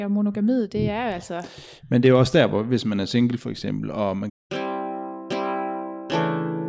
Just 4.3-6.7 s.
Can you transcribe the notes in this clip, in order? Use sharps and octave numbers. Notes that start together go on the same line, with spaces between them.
G3 C4 E4
G3 C4 E4
C#3 E3 A3 D4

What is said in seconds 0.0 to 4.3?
Og monogamiet, det er altså... Men det er jo også der, hvor hvis man er single for eksempel, og man